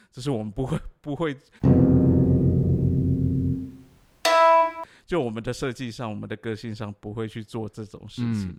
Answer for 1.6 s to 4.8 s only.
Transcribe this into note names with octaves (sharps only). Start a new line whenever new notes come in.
F#1 C2 F2 B2
E4